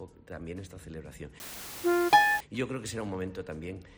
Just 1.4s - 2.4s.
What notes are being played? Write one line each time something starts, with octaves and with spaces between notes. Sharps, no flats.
F4
G#5 A6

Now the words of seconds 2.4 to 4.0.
Y yo creo que será un momento también